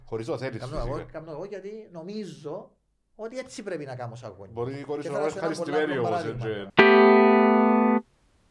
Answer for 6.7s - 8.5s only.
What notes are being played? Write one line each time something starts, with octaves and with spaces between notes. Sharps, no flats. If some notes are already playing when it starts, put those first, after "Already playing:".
A3 B3 G4 G6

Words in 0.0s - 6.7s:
χωρίς να το θέλεις Κάνω εγώ, φυσικά. κάνω εγώ γιατί νομίζω ότι έτσι πρέπει να κάνω σαν γονιό. Μπορεί η κόρη Και σου θα να δώσω είναι ένα πολλά ευχαριστημένη απλό όμως. παράδειγμα.